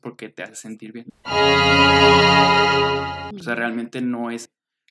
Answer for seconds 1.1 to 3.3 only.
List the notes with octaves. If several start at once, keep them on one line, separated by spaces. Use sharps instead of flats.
F2 C#3 G#4 D#5 B5 F6